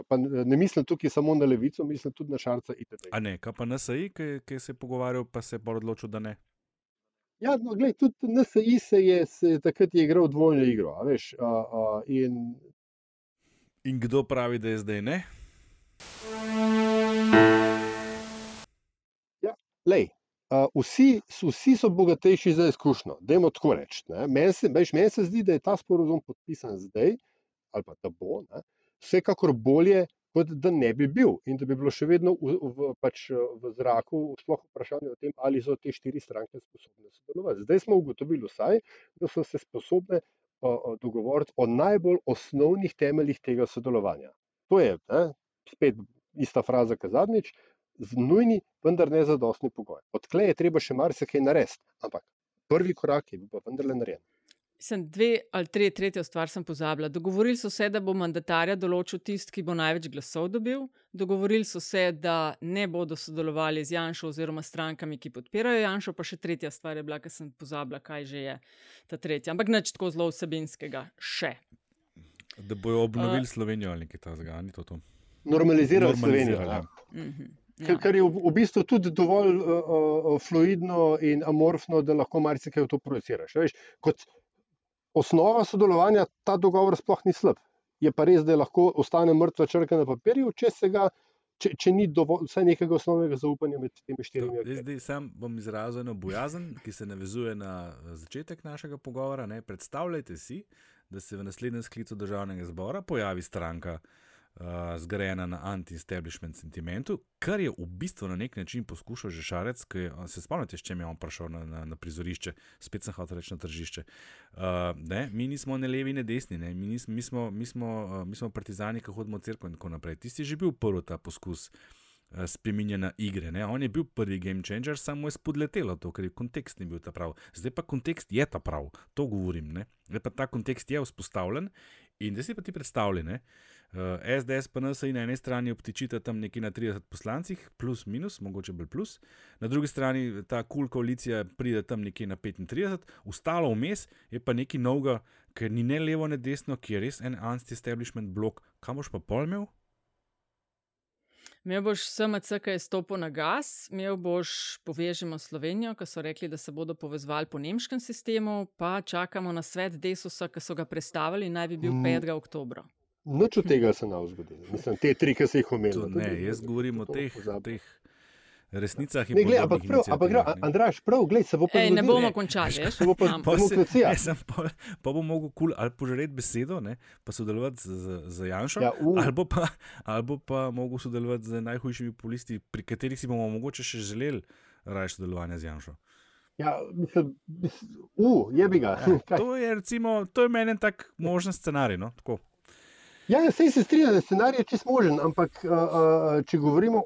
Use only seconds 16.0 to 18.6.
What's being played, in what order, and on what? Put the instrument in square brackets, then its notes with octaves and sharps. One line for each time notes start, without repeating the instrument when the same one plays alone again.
[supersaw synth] A3
[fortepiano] A2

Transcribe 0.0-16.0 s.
Pa ne ne mislim tukaj samo na levico, mislim tudi na šarca itd. A ne, kaj pa NSI, ki, ki se je pogovarjal, pa se je pa odločil, da ne. Ja, no, gled, tudi NSI se je, se je takrat je igral dvojno igro. a Veš, a, a, in, In kdo pravi, da je zdaj ne?